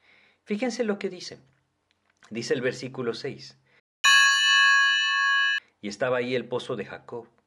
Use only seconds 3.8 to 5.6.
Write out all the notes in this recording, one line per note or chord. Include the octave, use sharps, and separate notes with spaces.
C#6 G#6 A6 D#7 F#7